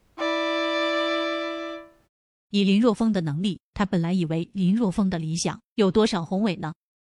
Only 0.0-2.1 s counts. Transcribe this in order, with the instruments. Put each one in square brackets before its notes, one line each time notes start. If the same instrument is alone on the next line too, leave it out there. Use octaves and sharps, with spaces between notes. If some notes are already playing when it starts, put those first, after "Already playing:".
[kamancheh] E4 D5